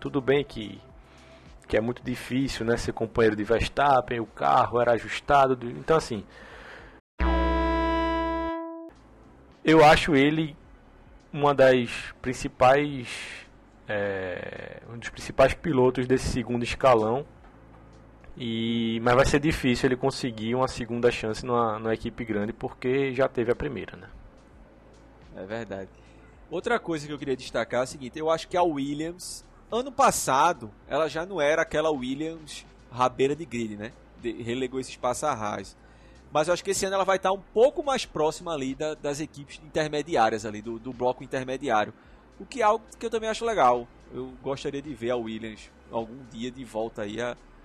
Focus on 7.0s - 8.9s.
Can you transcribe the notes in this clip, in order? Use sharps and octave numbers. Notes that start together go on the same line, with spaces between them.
B1 E4